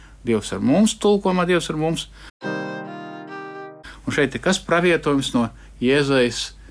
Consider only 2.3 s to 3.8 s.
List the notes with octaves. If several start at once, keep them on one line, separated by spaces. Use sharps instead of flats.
C3 D#3 G3 A#3 D#4 C5
F4
G4